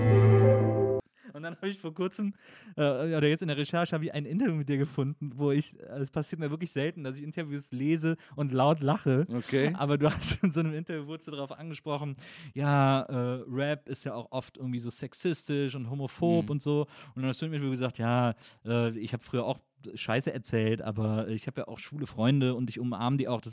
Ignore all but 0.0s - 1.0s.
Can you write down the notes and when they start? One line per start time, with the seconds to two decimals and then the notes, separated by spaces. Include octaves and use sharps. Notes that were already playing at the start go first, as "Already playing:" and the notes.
Already playing: A2 B3
0.11 G4
0.27 G4
0.43 C5
0.60 E4
0.76 G4